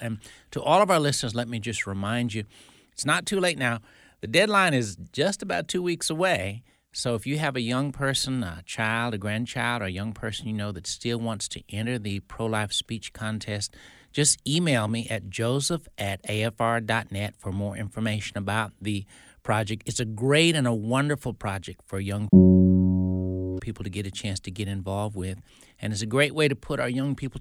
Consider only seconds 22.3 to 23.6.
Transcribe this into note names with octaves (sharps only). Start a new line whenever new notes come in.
F#2